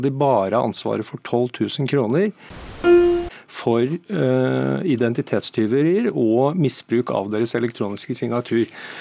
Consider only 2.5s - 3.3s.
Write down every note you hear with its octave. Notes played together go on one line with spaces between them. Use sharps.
F4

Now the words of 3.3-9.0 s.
for eh, identitetstyverier og misbruk av deres elektroniske signatur.